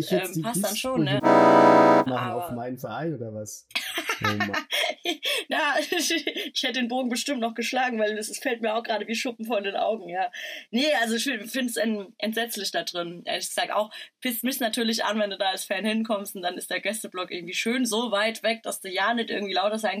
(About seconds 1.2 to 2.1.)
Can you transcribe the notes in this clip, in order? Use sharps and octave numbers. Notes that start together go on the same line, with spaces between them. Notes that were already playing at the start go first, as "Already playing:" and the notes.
C#3 G3 B3 D#4 E4